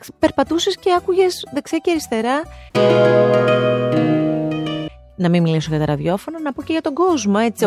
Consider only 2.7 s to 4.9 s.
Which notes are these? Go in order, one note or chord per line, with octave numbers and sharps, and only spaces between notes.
B2 G#3 B3
F4
G#4
A#4
D#5
D#3 A#3
D#5
D5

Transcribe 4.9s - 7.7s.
να μην μιλήσω για τα ραδιόφωνα, να πω και για τον κόσμο, έτσι.